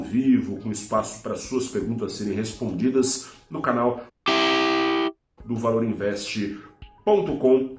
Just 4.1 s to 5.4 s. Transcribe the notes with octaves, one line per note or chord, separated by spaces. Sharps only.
E4 G4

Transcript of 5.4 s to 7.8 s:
do valorinvest.com